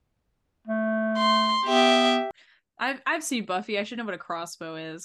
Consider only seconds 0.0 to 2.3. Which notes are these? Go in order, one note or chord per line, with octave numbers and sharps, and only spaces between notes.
A3
C6
B3 G4 E5